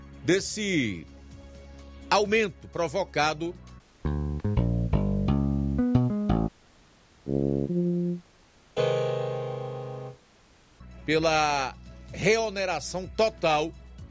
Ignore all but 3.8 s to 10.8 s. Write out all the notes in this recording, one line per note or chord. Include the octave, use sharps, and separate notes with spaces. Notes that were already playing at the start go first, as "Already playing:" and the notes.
D2
G#2
A#1
G1
C#2
B3
B2
G#3
A1
C#2
F3
C3 D#3 G#3 B4